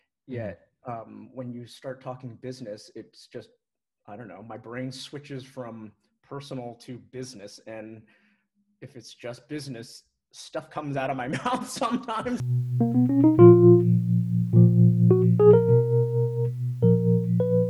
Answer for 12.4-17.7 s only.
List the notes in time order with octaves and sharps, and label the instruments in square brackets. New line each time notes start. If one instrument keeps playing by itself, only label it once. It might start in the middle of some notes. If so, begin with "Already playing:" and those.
Already playing: [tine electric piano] B2
A#3
B3
C#4
D#4
A#2 F3 F4
A#2 F3
F#4
G#4
A#4
B2
A#2 F3 A#4
B4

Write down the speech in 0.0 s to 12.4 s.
Mm-hmm. Yet um, when you start talking business, it's just, I don't know, my brain switches from personal to business. And if it's just business, stuff comes out of my mouth sometimes